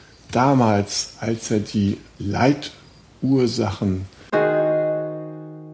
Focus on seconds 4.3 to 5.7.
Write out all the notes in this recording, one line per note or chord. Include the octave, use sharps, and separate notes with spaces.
D#3 F#4 G#4 C5